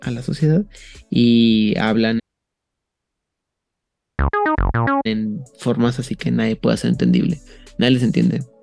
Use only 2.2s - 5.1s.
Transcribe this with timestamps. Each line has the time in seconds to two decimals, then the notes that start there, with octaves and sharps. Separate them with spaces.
4.19 C#2
4.33 G#4
4.46 D#4
4.58 F#1
4.74 A#2
4.87 C#4